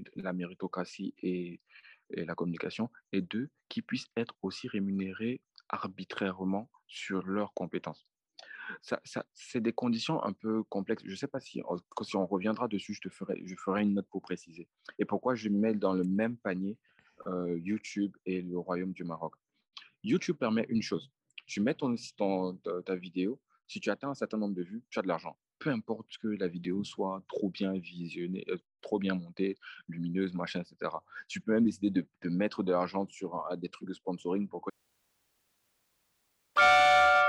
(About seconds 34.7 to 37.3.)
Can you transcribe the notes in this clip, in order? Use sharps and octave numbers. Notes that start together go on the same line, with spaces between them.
D5 F#5 D6 F6 C#7